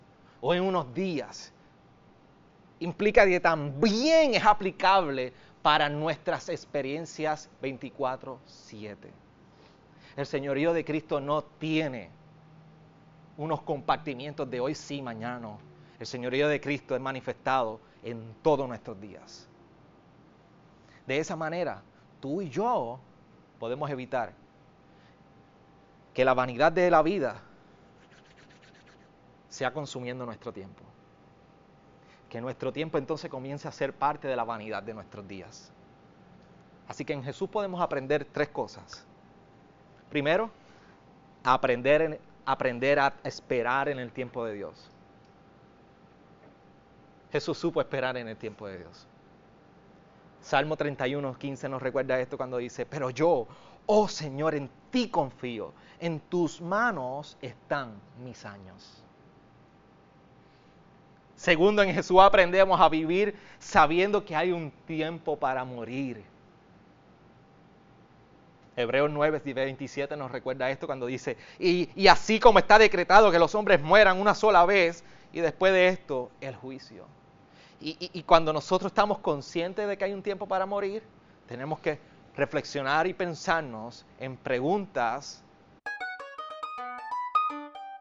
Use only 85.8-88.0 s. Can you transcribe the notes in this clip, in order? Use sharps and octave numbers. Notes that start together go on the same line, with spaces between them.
G#5
F#5
C#5
D#5
D#5
D#6
B3
A5
B5
D#6
D4
G5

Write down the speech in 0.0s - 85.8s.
o en unos días. Implica que también es aplicable para nuestras experiencias 24/7. El señorío de Cristo no tiene unos compartimientos de hoy sí, mañana no. El señorío de Cristo es manifestado en todos nuestros días. De esa manera, tú y yo podemos evitar que la vanidad de la vida sea consumiendo nuestro tiempo. Que nuestro tiempo entonces comience a ser parte de la vanidad de nuestros días. Así que en Jesús podemos aprender tres cosas. Primero, aprender, aprender a esperar en el tiempo de Dios. Jesús supo esperar en el tiempo de Dios. Salmo 31, 15 nos recuerda esto cuando dice, pero yo, oh Señor, en ti confío, en tus manos están mis años. Segundo, en Jesús aprendemos a vivir sabiendo que hay un tiempo para morir. Hebreos 9, 27 nos recuerda esto cuando dice, y, así como está decretado que los hombres mueran una sola vez, y después de esto, el juicio. Y, y cuando nosotros estamos conscientes de que hay un tiempo para morir, tenemos que reflexionar y pensarnos en preguntas